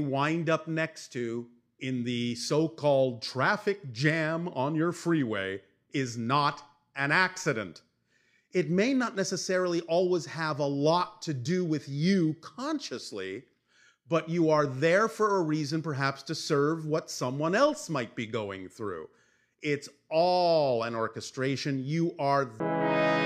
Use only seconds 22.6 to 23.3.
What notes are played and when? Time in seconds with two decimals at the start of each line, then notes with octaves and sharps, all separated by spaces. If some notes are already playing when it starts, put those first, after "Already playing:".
Already playing: C#3 E3 G#3
22.81 D#4